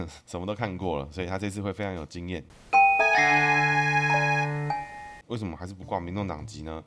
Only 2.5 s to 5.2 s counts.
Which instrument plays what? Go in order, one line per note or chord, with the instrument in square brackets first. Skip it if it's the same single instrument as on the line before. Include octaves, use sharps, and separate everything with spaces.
[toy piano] A#4 G5 C6 [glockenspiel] D#7
[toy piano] A4 E5 A#5 [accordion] G#5
[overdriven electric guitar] D3 F#5 [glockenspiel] A6 A#6 C7
[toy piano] D5 A#5
G#5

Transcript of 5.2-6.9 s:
为什么还是不挂民众党籍呢？